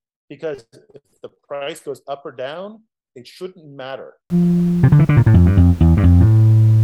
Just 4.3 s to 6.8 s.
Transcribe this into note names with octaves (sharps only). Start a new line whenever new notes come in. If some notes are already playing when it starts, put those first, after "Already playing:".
Already playing: F3
C3
D3
E3
D3
A#2
A2
F2
G2
F2
E2
G2
F2
A2